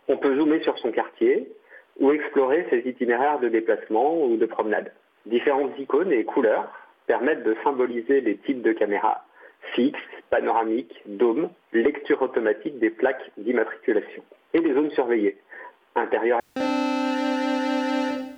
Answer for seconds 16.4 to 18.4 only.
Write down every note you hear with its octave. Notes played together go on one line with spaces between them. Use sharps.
C4 D4